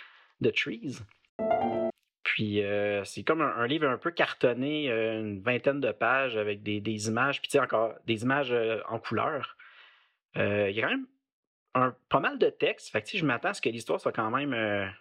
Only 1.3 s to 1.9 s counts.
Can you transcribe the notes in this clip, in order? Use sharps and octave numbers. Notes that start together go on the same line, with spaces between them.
A3 E5
F5
A#2 G5
E5